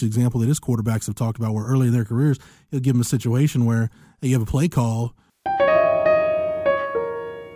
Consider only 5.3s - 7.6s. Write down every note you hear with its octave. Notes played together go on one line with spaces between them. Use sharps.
G5
C#5
D#5
E5
D#5
C#5
A#4